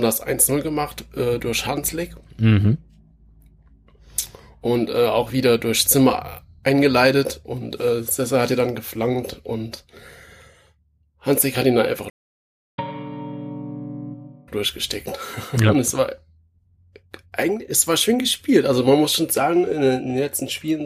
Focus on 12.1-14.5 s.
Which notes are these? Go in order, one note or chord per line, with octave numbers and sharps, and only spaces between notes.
B1 D3 C#5 A#5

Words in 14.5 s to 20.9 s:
durchgesteckt. Ja. Und es war eigentlich, es war schön gespielt. Also man muss schon sagen, in, in den letzten Spielen